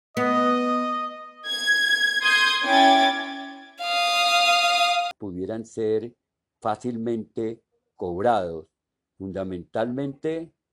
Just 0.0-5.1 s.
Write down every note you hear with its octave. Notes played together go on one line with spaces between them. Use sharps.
B3 D#5
G#6
C6 D#6 G6 G#6
C#4 E4 G5 D6 G#6 A6
F5 D#6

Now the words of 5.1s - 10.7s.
pudieran ser fácilmente cobrados. Fundamentalmente